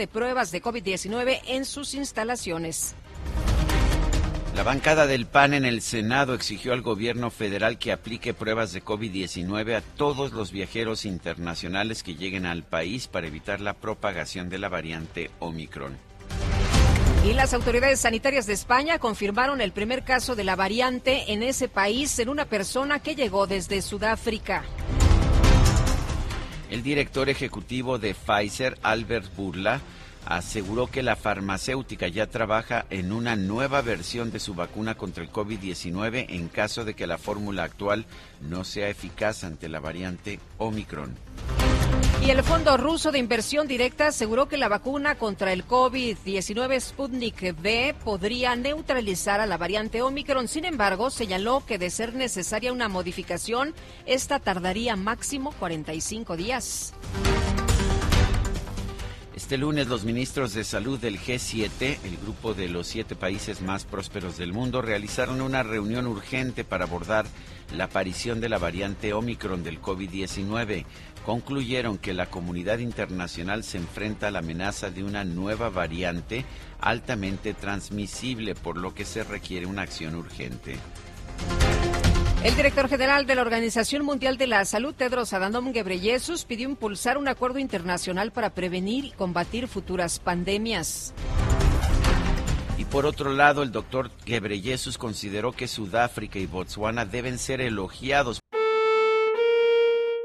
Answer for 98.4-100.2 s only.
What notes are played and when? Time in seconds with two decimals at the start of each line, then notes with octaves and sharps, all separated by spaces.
98.54 A4
99.36 A#4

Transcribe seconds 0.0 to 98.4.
de pruebas de COVID-19 en sus instalaciones. La bancada del PAN en el Senado exigió al gobierno federal que aplique pruebas de COVID-19 a todos los viajeros internacionales que lleguen al país para evitar la propagación de la variante Omicron. Y las autoridades sanitarias de España confirmaron el primer caso de la variante en ese país en una persona que llegó desde Sudáfrica. El director ejecutivo de Pfizer, Albert Burla, aseguró que la farmacéutica ya trabaja en una nueva versión de su vacuna contra el COVID-19 en caso de que la fórmula actual no sea eficaz ante la variante Omicron. Y el Fondo Ruso de Inversión Directa aseguró que la vacuna contra el COVID-19 Sputnik V podría neutralizar a la variante Omicron. Sin embargo, señaló que de ser necesaria una modificación, esta tardaría máximo 45 días. Este lunes los ministros de salud del G7, el grupo de los siete países más prósperos del mundo, realizaron una reunión urgente para abordar la aparición de la variante Omicron del COVID-19 concluyeron que la comunidad internacional se enfrenta a la amenaza de una nueva variante altamente transmisible, por lo que se requiere una acción urgente. El director general de la Organización Mundial de la Salud, Tedros Adhanom Ghebreyesus, pidió impulsar un acuerdo internacional para prevenir y combatir futuras pandemias. Y por otro lado, el doctor Ghebreyesus consideró que Sudáfrica y Botswana deben ser elogiados